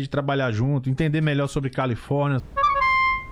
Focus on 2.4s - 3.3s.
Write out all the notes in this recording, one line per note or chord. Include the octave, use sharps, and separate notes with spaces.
C#5
D6
C#6
C#5
C6